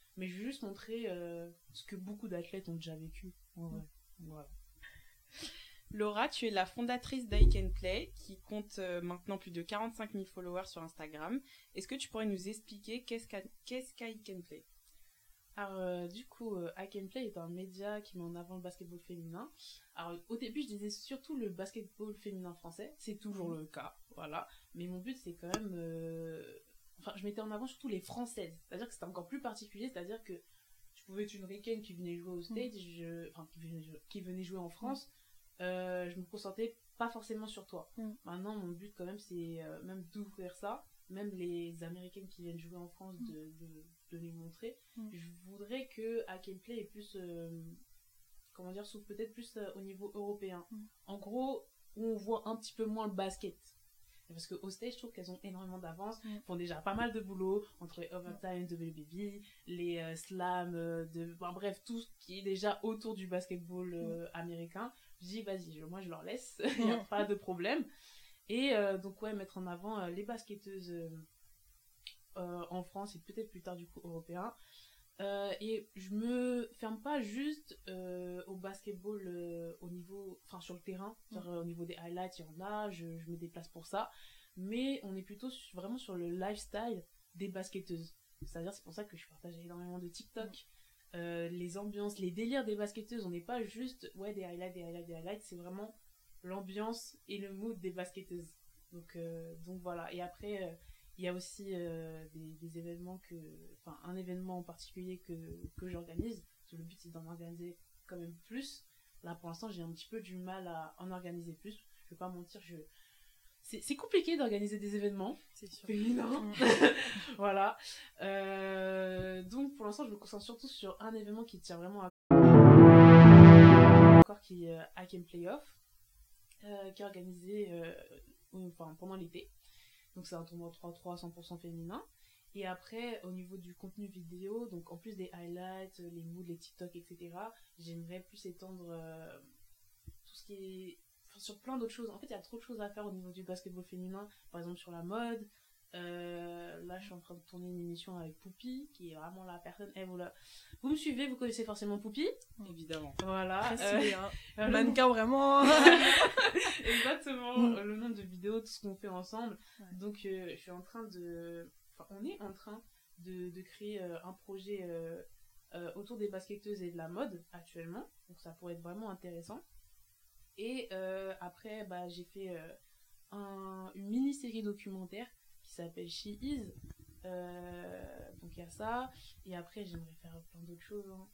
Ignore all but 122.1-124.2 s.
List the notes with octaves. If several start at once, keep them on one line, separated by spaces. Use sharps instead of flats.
C#3 E3
B2
A2 D3
B2
A2 E3
A2
G2
A2
B2
G2
A2